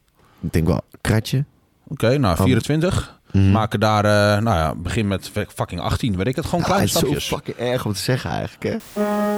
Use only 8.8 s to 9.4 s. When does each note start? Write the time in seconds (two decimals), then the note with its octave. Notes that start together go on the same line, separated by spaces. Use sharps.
8.97 G#3